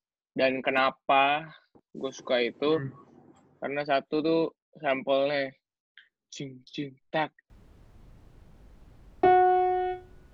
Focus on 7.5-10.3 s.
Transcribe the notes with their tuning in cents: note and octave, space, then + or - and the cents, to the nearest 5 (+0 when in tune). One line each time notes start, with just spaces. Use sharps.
F#4 -20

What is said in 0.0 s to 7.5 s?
dan kenapa gue suka itu? Hmm. karena satu tuh sampelnya cing cing tak